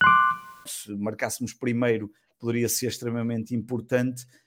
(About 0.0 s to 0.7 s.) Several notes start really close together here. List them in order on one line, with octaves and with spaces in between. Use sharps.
F#6 C6 D6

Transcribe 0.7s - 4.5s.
Se marcássemos primeiro, poderia ser extremamente importante